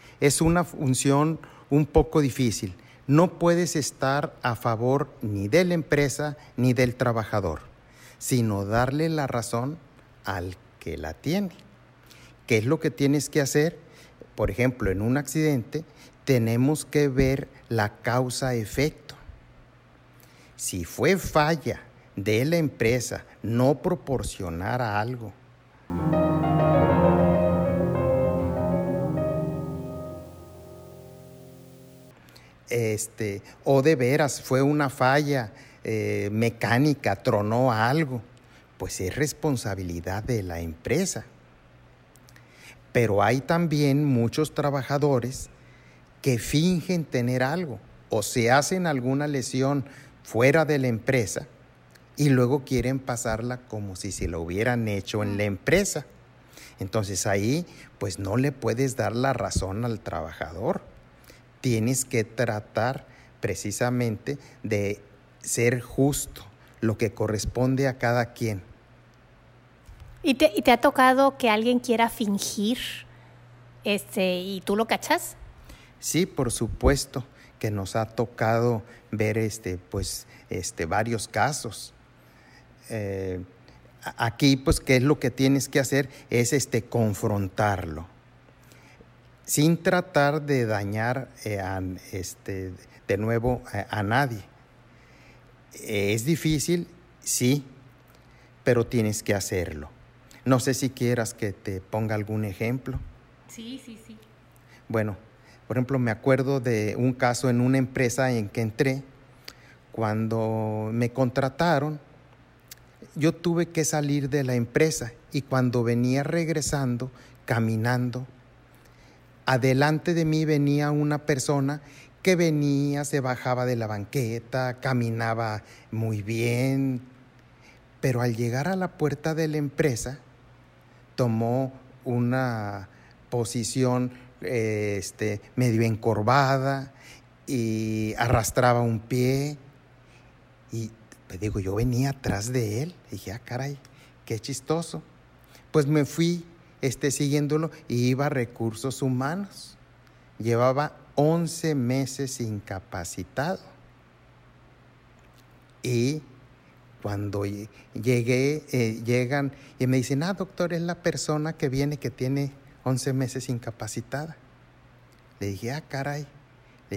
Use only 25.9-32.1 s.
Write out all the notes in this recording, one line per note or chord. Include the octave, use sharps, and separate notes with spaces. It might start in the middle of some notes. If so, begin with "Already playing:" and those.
Already playing: F2
D#3
D#3 D#5
D#3
D#3 F5
D#3 D#5
F2 C#5
A#4
F2 C5
F3 C5
F2 D#5
F3 D#5
F2 D#5
F2 C#5
C3
F2 C5
F2
F2 D#5
F2
F2 D#5
C3 C#5
C3 C#5
D#3
F2 D#5
D#3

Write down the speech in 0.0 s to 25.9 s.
es una función un poco difícil. No puedes estar a favor ni de la empresa ni del trabajador, sino darle la razón al que la tiene. ¿Qué es lo que tienes que hacer? Por ejemplo, en un accidente tenemos que ver la causa-efecto. Si fue falla de la empresa no proporcionar algo,